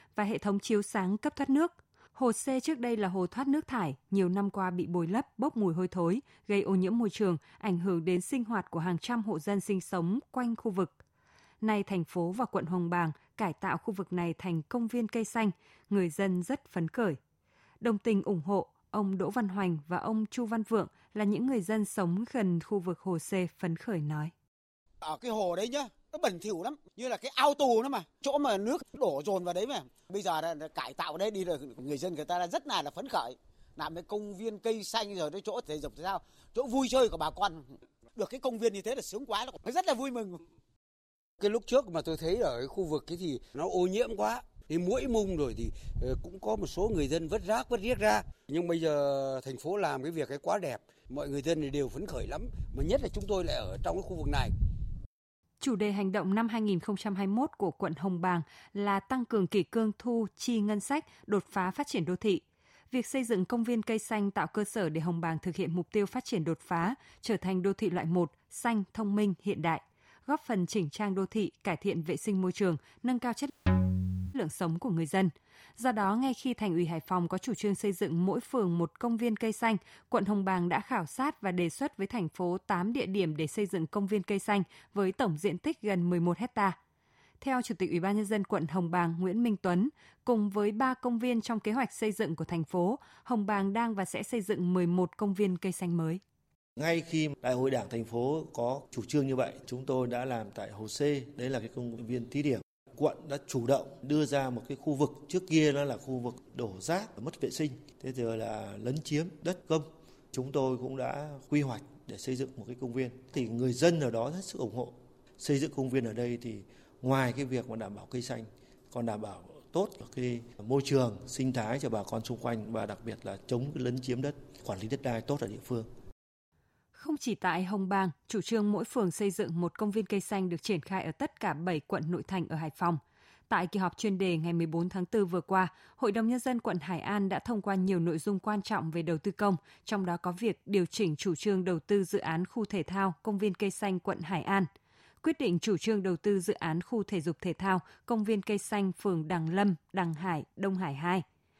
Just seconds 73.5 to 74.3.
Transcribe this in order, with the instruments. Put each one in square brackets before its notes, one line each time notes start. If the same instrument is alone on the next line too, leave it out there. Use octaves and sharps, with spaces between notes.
[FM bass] F#2